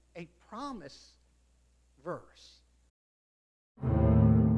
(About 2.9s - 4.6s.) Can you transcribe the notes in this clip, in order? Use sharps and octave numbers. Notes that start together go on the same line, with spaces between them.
D#2 A2 C3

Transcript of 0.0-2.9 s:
a promise verse.